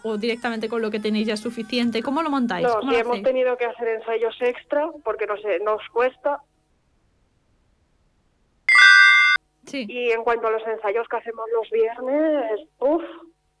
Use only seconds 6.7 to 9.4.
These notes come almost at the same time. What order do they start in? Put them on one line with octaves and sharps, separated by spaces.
C7 B6 D6 F#6 G6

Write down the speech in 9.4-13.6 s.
Sí. Y en cuanto a los ensayos que hacemos los viernes,